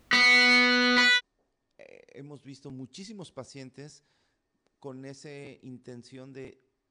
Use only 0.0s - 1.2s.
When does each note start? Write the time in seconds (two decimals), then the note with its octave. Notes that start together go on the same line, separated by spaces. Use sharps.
0.13 B3
0.98 B4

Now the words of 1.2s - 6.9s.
eh, hemos visto muchísimos pacientes con esa intención de